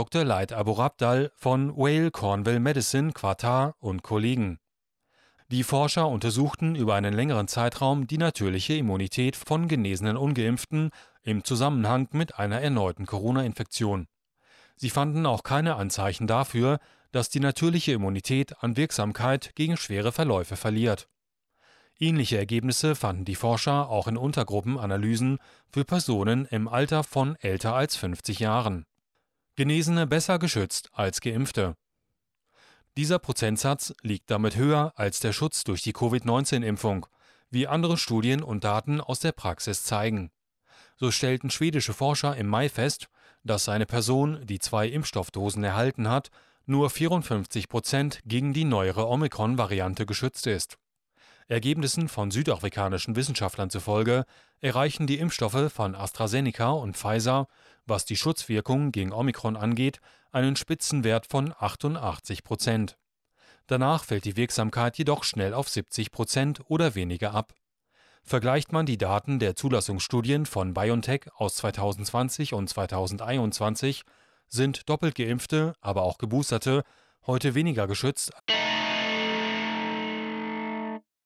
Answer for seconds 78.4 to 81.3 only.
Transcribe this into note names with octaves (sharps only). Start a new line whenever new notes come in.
A3 D#4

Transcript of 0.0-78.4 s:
Dr. Leid Aburabdal von Whale Cornwall Medicine Qatar und Kollegen. Die Forscher untersuchten über einen längeren Zeitraum die natürliche Immunität von genesenen Ungeimpften im Zusammenhang mit einer erneuten Corona-Infektion. Sie fanden auch keine Anzeichen dafür, dass die natürliche Immunität an Wirksamkeit gegen schwere Verläufe verliert. Ähnliche Ergebnisse fanden die Forscher auch in Untergruppenanalysen für Personen im Alter von älter als 50 Jahren. Genesene besser geschützt als Geimpfte. Dieser Prozentsatz liegt damit höher als der Schutz durch die Covid-19-Impfung, wie andere Studien und Daten aus der Praxis zeigen. So stellten schwedische Forscher im Mai fest, dass eine Person, die zwei Impfstoffdosen erhalten hat, nur 54 Prozent gegen die neuere Omikron-Variante geschützt ist. Ergebnissen von südafrikanischen Wissenschaftlern zufolge erreichen die Impfstoffe von AstraZeneca und Pfizer, was die Schutzwirkung gegen Omikron angeht, einen Spitzenwert von 88 Prozent. Danach fällt die Wirksamkeit jedoch schnell auf 70 Prozent oder weniger ab. Vergleicht man die Daten der Zulassungsstudien von BioNTech aus 2020 und 2021, sind doppelt geimpfte, aber auch geboosterte heute weniger geschützt